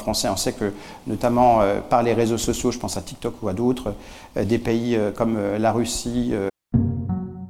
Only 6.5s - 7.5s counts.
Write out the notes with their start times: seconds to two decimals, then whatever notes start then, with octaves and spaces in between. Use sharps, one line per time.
6.74 F#2 C3 A#3
7.09 F#3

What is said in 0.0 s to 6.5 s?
français. On sait que, notamment par les réseaux sociaux, je pense à TikTok ou à d'autres, des pays comme la Russie